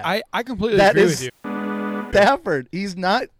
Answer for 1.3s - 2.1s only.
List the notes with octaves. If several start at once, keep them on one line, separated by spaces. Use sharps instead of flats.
G#3 B3 D4